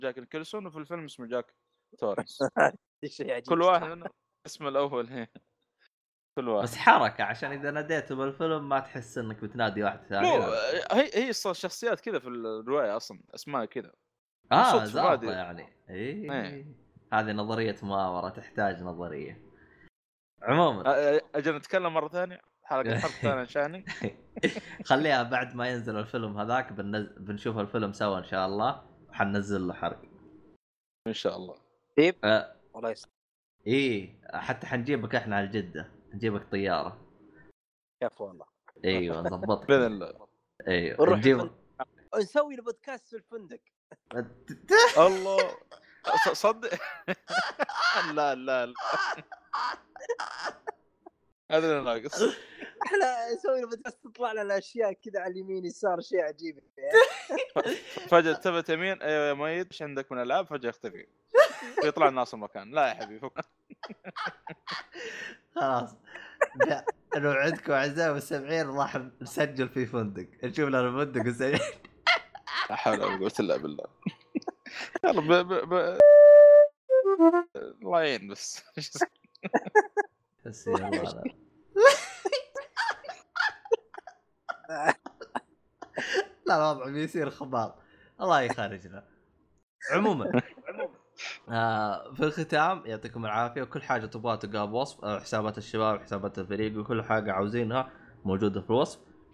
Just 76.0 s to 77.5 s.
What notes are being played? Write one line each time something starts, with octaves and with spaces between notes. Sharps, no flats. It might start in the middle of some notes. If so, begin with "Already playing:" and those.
Already playing: D5
C5
G4
E4
F4